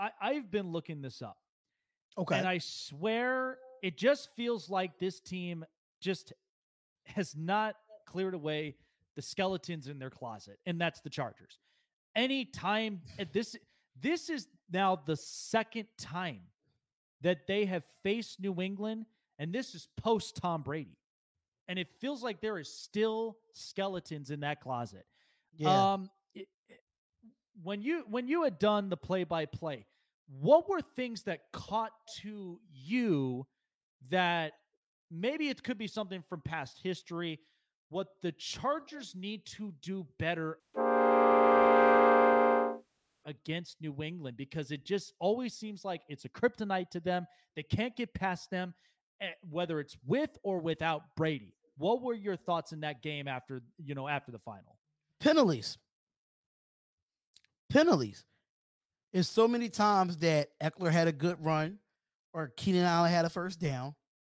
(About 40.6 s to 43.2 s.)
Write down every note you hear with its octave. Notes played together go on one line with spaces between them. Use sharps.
A#3 D4 G4 G#4 C5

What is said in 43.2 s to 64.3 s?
against New England because it just always seems like it's a kryptonite to them. They can't get past them, eh, whether it's with or without Brady. What were your thoughts in that game after you know after the final? penalties. Penalties. There's so many times that Ekeler had a good run or Keenan Allen had a first down